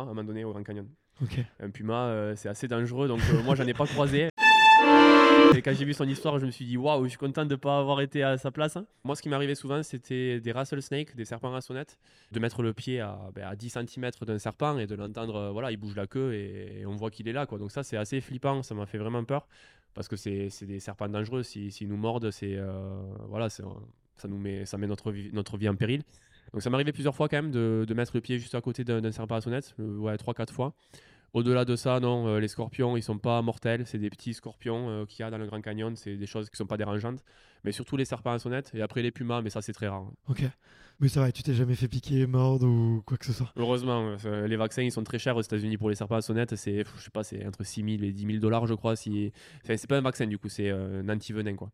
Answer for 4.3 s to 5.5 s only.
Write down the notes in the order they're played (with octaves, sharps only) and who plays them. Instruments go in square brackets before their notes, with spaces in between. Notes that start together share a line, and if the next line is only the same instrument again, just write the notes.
[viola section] A5
C#4 D4 E4 A#4 C5 D5